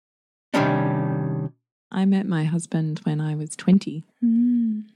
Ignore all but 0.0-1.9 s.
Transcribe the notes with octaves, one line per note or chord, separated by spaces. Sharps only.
C3 D#3 G3 C#4 D4